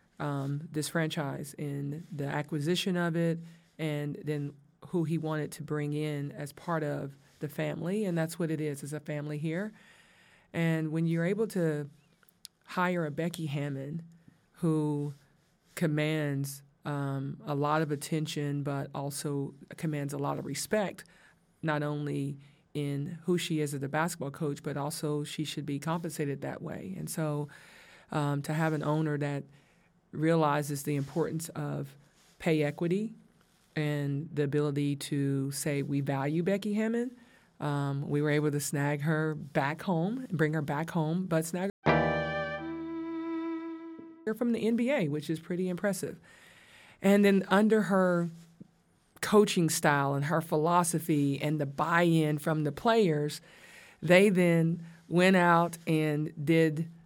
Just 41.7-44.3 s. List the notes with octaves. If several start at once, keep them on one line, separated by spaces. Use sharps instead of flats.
D#2 E3 G4 D5 G5
E4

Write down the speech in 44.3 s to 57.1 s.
her from the NBA, which is pretty impressive. And then under her coaching style and her philosophy and the buy-in from the players, they then went out and did